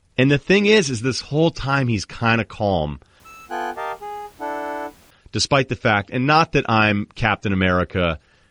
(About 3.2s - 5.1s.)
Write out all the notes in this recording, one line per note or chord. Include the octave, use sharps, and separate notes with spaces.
E6
B3 F4 A4 G5 G#5 F#6
G4 A#4 D#5 F5 A5
G#4
D4 E4 A4 F#5